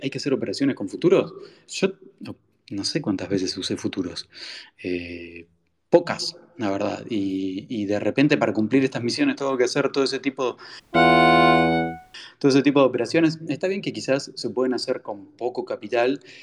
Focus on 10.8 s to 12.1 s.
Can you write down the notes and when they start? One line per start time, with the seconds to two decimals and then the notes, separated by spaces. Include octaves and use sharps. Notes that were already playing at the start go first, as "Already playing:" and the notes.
10.95 E2 F4 F#5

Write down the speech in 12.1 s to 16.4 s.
todo ese tipo de operaciones. Está bien que quizás se pueden hacer con poco capital